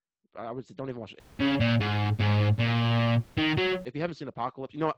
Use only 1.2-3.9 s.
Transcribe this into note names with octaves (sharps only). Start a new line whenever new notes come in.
C#3
A#2
G#2
G#2
A#2
D#3
F#3